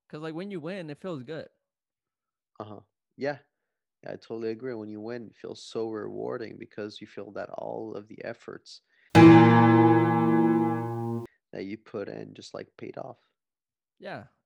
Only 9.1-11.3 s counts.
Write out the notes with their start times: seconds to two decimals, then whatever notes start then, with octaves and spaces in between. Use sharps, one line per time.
9.15 A#2 E3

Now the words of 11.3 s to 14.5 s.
that you put in just like paid off. Yeah.